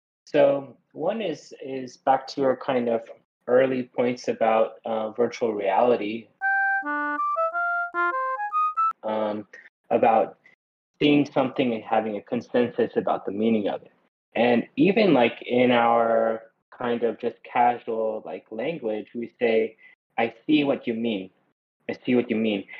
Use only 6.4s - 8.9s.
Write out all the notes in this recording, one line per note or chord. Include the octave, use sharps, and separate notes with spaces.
G5
D4
D6
E5
F5
F4
C5
G#5
D#6
E6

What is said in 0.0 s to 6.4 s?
so one is is back to your kind of early points about uh, virtual reality,